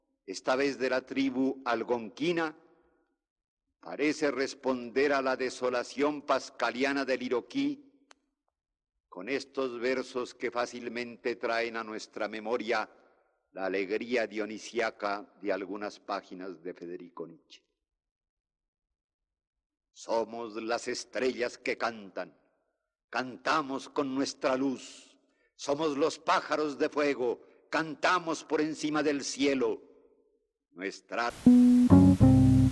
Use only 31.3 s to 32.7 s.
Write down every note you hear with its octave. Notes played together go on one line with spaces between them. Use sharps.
B3
D2 G2 F#3 C#4
C2 G#2 C3 C4